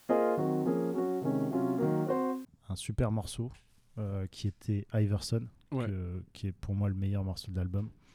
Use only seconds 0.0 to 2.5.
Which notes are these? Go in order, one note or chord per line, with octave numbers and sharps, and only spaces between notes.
A#3 F4 G#4 C5 D#5
D#3 F#3 C4 F#4
F3 A#3 C#4 G#4
F#3 C#4 F#4
C3 D#3 G#3 C#4
C3 F#3 C#4 F4
D#3 F#3 A#3
C4 F#4 C5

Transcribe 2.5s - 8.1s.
un super morceau, qui était Iverson, ouais. que- qui est pour moi le meilleur morceau de l'album.